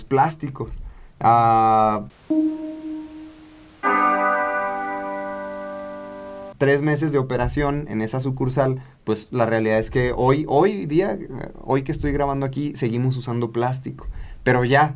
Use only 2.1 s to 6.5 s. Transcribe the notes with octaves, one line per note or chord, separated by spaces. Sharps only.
D#4
G3 B3 D4 G4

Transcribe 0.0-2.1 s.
plásticos. A